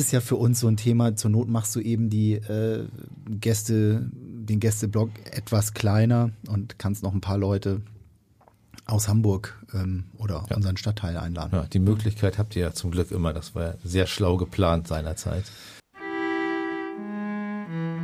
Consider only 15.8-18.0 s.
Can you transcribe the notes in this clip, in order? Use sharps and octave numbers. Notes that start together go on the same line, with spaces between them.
E4 G4
G#3
E3